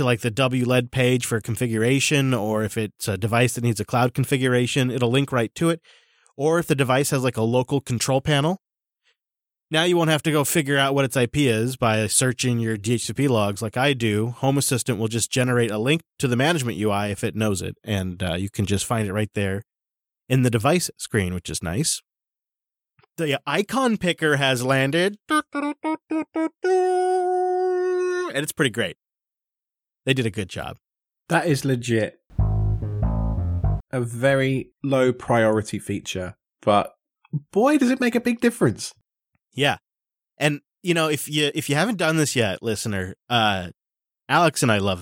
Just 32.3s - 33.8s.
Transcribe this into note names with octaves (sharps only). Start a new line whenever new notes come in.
G#1
G#2
A1
F2
G1